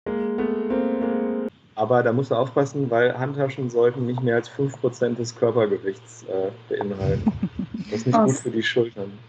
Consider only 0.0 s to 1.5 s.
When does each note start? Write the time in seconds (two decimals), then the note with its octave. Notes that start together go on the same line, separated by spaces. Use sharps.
0.06 G#3 A#3
0.38 A3 B3
0.70 A#3 C4
1.01 G#3 A#3